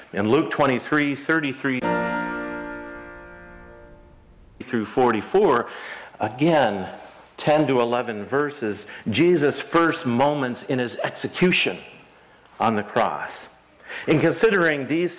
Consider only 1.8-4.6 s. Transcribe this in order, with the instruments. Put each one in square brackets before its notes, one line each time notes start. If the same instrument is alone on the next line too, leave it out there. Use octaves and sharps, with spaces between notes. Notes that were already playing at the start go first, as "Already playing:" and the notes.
[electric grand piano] F3 A#3 D4 A#5 F6